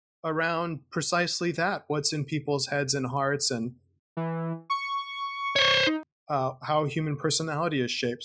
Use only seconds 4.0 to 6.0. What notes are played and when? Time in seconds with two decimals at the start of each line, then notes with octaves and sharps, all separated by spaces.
4.17 E3
4.70 C#6
5.56 C5 C#5
5.86 D#4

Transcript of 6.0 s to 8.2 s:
uh, how human personality is shaped.